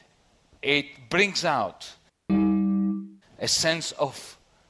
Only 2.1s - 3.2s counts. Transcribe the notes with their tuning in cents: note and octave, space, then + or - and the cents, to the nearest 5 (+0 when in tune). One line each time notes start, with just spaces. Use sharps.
G3 +0 D#4 +35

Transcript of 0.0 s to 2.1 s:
it brings out